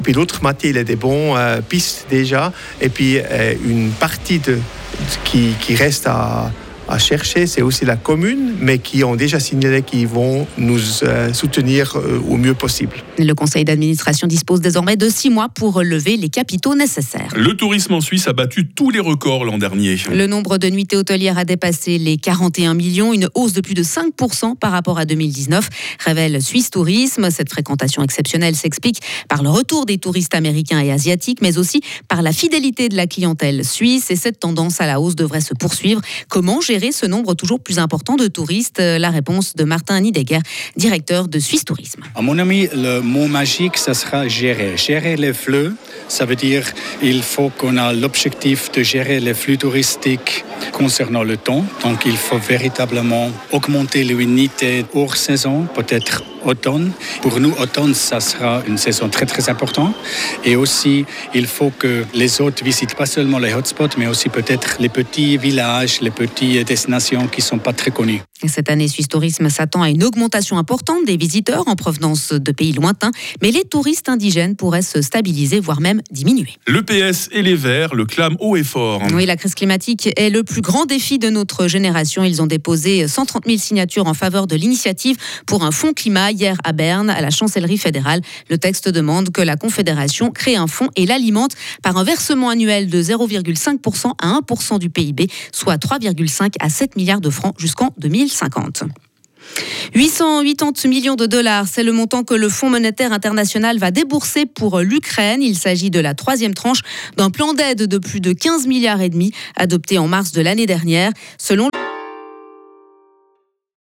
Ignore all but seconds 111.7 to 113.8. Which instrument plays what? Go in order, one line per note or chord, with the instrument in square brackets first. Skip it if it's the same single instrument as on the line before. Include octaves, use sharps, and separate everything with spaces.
[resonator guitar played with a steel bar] D#4 F4 G4 A4 C#5